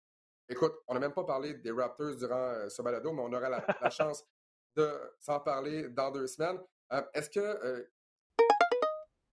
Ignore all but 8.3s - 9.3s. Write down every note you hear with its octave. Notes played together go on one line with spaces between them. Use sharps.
A#4
G#5
F5
B4
D#5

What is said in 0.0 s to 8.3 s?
Écoute, on n'a même pas parlé des Raptors durant ce balado, mais on aura la, chance de s'en parler dans deux semaines. Est-ce que